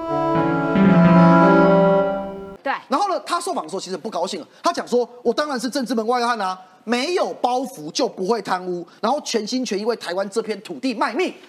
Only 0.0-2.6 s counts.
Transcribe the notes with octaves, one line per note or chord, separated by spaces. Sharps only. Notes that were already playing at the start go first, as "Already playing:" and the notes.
Already playing: E4
D3
E3 C#4
E4
G3
F3 E4
E3
F3
C#4
G3